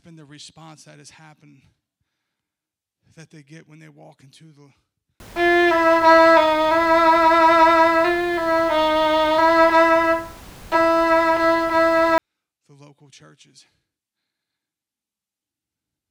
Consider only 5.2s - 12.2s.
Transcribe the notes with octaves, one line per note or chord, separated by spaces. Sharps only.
F4
E4
E4
D#4
E4
F4
E4
D#4
E4
E4
E4
E4
E4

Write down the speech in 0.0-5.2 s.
been the response that has happened that they get when they walk into the,